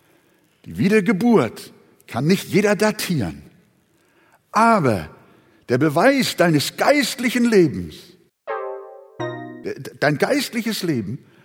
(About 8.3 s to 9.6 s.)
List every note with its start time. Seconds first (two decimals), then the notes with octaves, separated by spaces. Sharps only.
8.47 G4 A4 C5 C#5 D#5
9.19 B2 D#4 F4 A#6